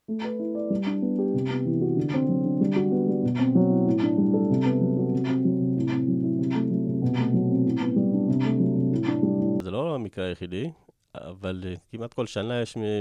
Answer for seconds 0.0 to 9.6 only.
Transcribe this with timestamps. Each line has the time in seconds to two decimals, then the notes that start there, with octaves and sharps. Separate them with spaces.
0.08 A3
0.24 B4
0.39 E4
0.55 D5
0.70 G3
0.87 D4
1.02 B3
1.19 G4
1.34 C3
1.50 B3
1.65 E3
1.81 F#4
1.97 D3
2.13 C4
2.29 F#3
2.45 D3
2.61 G3
2.76 F#4
2.91 B3
3.08 G3
3.23 B2
3.39 C4
3.55 F#3
3.70 E4
3.86 A2
4.03 D4
4.18 G3
4.34 A4
4.50 C3
4.65 B3
4.81 F#3
4.97 F#4
5.13 C3
5.28 C4
5.45 F#3
5.60 C3
5.76 A2
5.91 C4
6.08 F#3
6.24 E4
6.39 C3
6.55 A3
6.70 F#3
6.87 C3
7.02 B2
7.18 A3
7.34 F#3
7.50 C4
7.65 A2
7.81 B3
7.96 G3
8.13 D4
8.28 C3
8.45 A3
8.59 F#3
8.76 C3
8.92 A2
9.08 D4
9.23 G3
9.39 A2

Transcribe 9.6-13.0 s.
זה לא המקרה היחידי, אבל אה, כמעט כל שנה יש